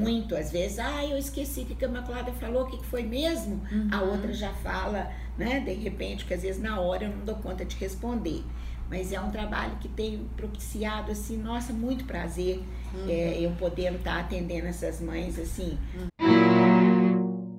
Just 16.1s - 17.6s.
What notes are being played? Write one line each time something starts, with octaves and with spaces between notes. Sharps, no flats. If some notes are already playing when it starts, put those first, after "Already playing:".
A#2 F#3 E4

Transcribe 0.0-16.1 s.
muito, às vezes, ah, eu esqueci o que a Imaculada falou, o que foi mesmo? A Uhum. outra já fala, né, de repente, que às vezes na hora eu não dou conta de responder. Mas é um trabalho que tem propiciado, assim, nossa, muito prazer é, eu podendo estar atendendo essas mães, assim, Uhum.